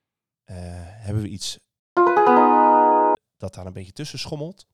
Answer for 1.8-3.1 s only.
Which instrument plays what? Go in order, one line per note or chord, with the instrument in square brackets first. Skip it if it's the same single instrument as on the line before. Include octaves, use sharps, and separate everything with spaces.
[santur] F4
B4
G#4
B3
D#4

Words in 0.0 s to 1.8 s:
Hebben we iets